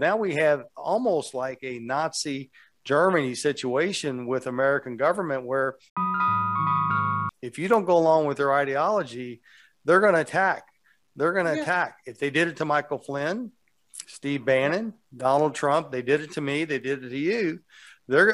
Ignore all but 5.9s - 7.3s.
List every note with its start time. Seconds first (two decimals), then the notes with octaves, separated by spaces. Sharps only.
5.97 F#3 B5 D#6
6.14 F6
6.20 B5 D#6
6.28 G#2
6.55 D#3 C#6
6.67 B5 D#6
6.90 G#2 C#6 F6